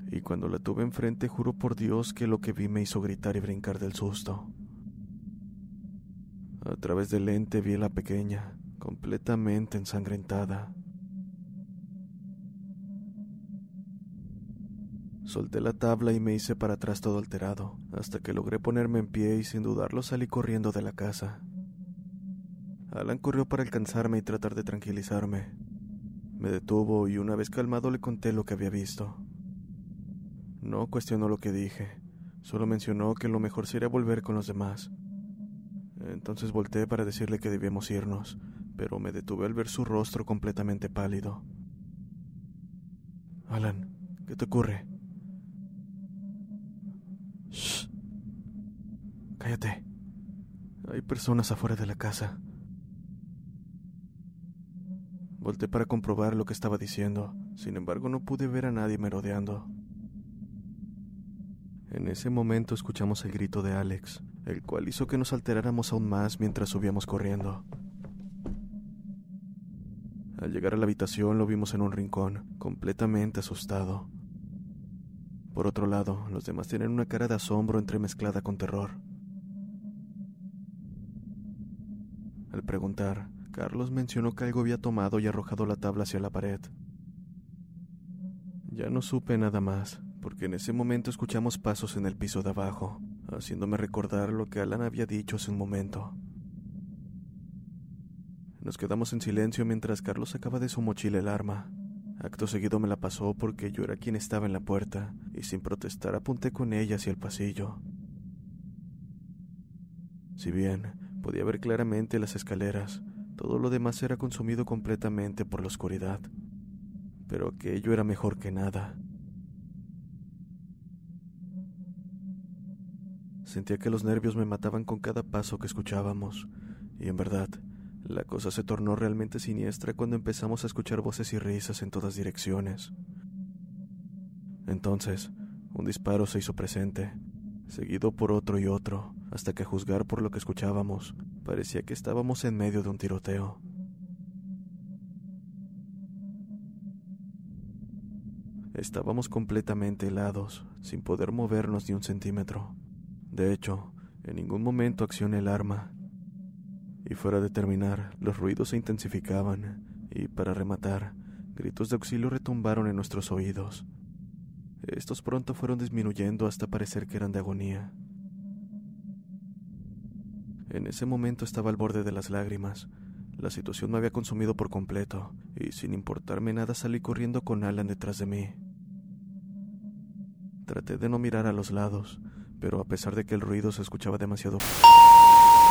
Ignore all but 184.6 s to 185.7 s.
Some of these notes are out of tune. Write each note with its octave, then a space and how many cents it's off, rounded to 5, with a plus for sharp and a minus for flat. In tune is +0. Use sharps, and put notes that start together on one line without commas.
A#5 +0